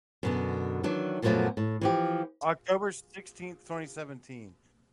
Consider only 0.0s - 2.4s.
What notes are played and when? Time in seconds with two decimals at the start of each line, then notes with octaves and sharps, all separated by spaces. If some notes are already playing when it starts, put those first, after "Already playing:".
0.23 F#2 B2 D3
0.83 D#3 E3 F#3 D4
1.22 F#2 A#2 F3 F#3 A3 B3
1.57 A2
1.81 E3 F3 G4